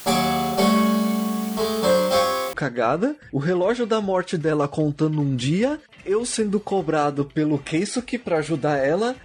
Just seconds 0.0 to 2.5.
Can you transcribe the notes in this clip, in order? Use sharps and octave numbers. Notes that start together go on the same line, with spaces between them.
D#2 F#3 G#4 F#5 A5 D6
G3 A3 C#4 C#5 F#5
G#3 A3
F#3 D4 C5
C4 F4 G4 C#5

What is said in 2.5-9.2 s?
cagada, o relógio da morte dela contando um dia, eu sendo cobrado pelo Keisuke pra ajudar ela